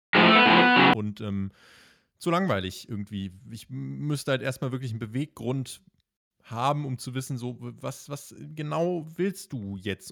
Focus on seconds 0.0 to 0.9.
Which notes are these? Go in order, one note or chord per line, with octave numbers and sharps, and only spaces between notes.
A2 F3 G#3
A3
B3
A2 F3
C#3 F#3